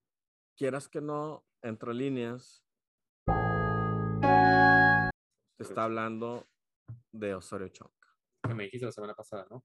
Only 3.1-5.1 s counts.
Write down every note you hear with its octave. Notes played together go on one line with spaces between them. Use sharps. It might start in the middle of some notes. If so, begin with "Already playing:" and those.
A1 G#4
C#4 F#4 G#5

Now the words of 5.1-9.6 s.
te está hablando de Osorio Chong. Que me dijiste la semana pasada, ¿no?